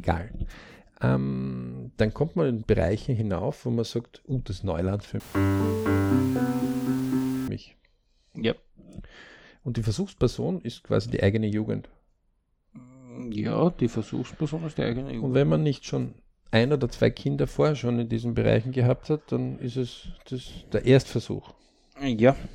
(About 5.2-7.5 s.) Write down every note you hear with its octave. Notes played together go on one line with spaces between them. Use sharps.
G2
A3
G2
C3
B3
C3
C3
C3